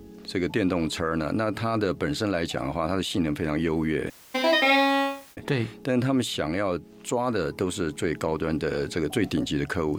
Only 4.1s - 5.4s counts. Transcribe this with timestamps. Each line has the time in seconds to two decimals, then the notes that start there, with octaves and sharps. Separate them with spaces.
4.34 C4
4.44 E4
4.53 D#5
4.62 C#4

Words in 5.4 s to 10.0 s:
对，但是他们想要抓的都是最高端的这个最顶级的客户。